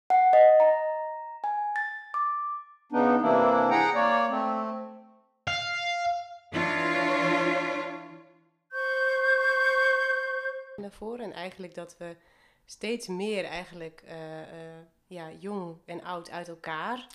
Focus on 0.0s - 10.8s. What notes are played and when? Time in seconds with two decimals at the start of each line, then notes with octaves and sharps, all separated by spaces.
0.10 F#5
0.33 D#5
0.60 A#5
1.44 G#5
1.76 A6
2.14 D6
2.92 C#3 B3 D4 D#4
3.22 C3 E3 A#3 D4 E4
3.70 G#4 F#5 G5 A#5
3.95 A#3 C#5 D5
4.30 A3 C4
5.48 F5
6.54 E3 D4 F4 C#5
8.73 C5 C#6 G6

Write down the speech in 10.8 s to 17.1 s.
naar voren. En eigenlijk dat we steeds meer eigenlijk ja, jong en oud uit elkaar